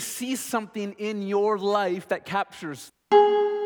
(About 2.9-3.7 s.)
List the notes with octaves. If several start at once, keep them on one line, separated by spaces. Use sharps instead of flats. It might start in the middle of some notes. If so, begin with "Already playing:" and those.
G#4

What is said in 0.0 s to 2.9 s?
see something in your life that captures